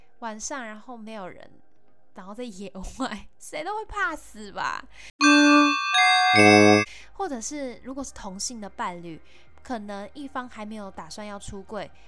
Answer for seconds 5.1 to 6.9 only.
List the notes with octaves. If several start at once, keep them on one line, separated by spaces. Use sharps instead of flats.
D4 C#6 D6 G6
F#5 G#6 C7
G#2 C#7 E7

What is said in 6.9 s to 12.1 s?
或者是如果是同性的伴侣，可能一方还没有打算要出柜，